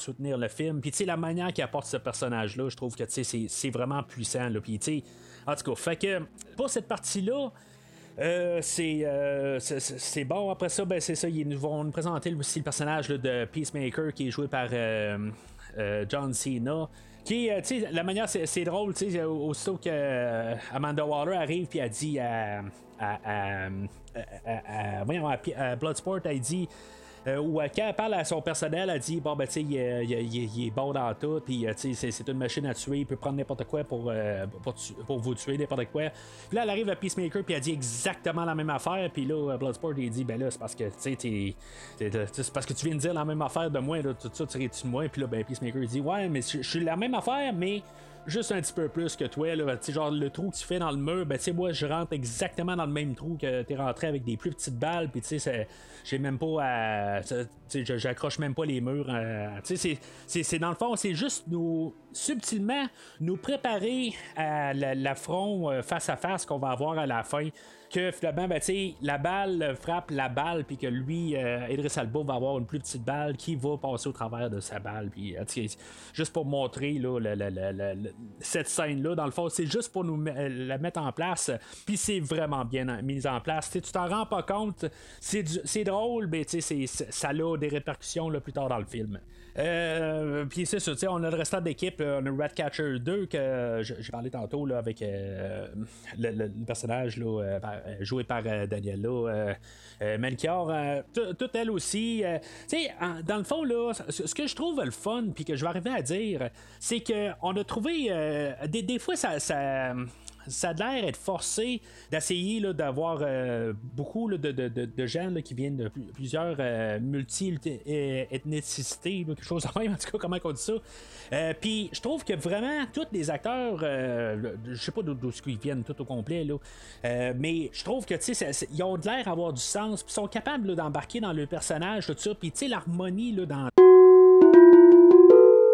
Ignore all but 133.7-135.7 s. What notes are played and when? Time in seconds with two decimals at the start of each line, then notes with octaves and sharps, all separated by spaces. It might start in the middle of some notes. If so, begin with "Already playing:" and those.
133.78 F#4
134.42 E4
134.54 F4
134.73 E4
134.92 F4
135.11 F#4
135.30 A4 B4